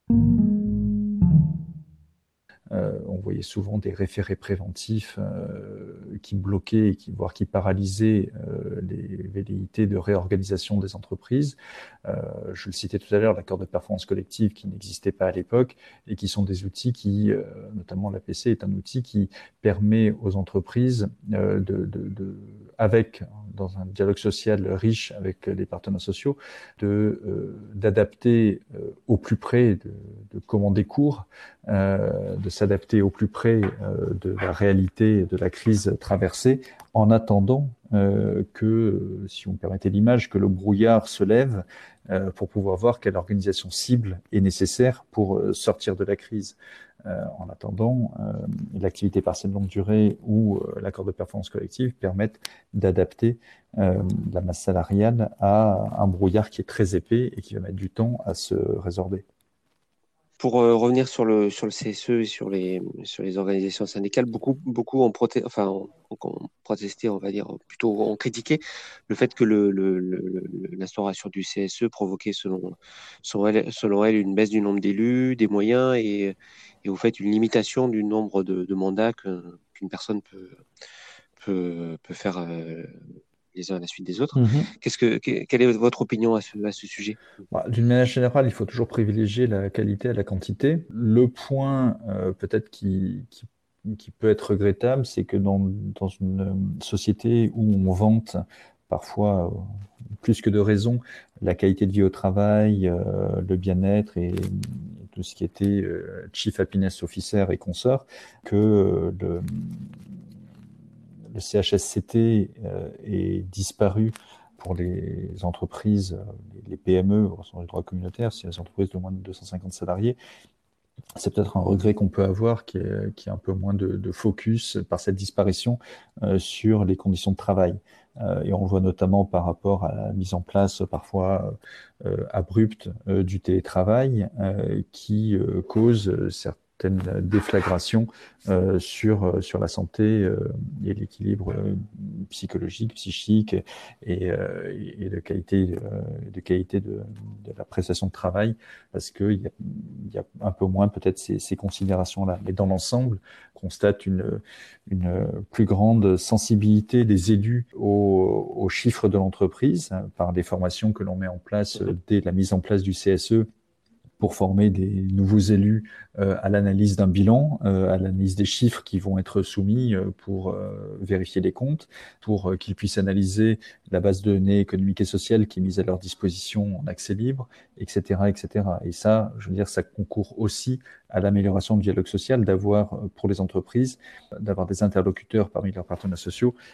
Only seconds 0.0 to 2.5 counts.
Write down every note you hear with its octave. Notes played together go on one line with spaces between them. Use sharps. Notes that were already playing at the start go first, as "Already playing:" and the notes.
A#1 G#2 A#3
D#3
F3
G#3
G#1 G#2
F1 D#2 C#3 F3
D#3